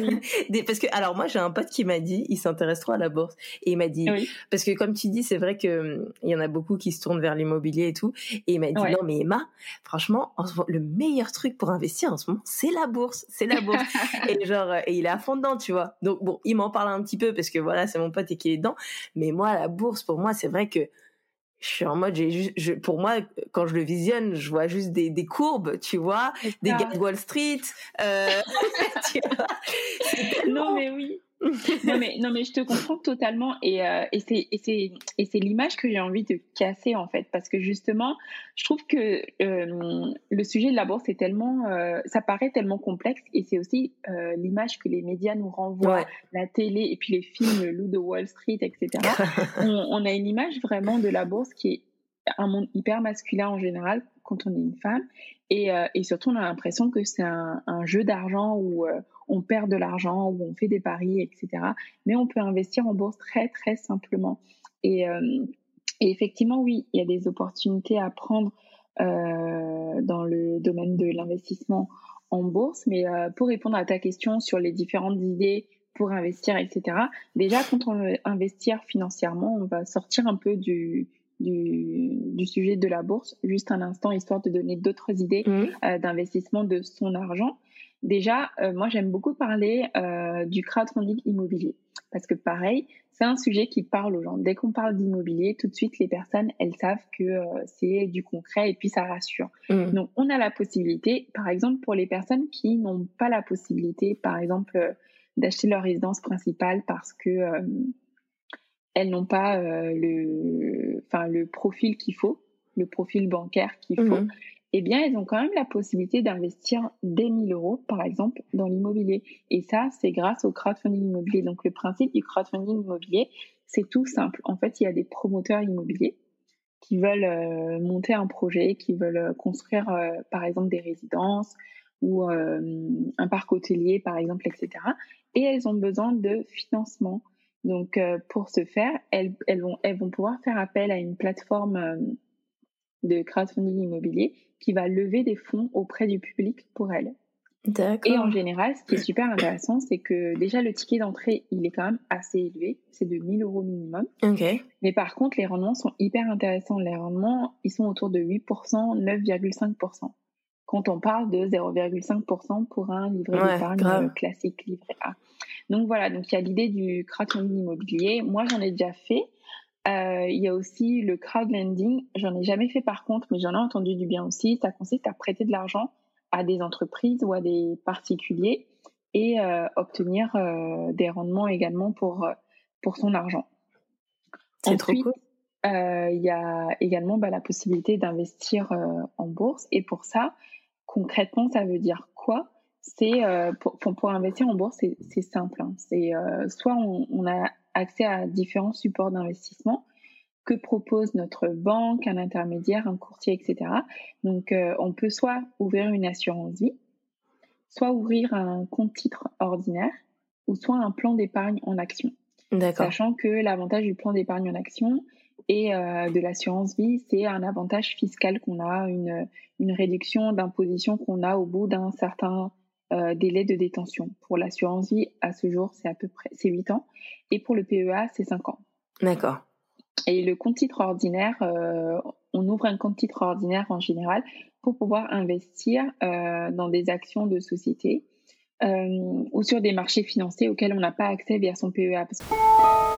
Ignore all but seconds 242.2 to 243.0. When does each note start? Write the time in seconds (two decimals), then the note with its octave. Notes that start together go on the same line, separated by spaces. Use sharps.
242.31 A4
242.59 D#5 E5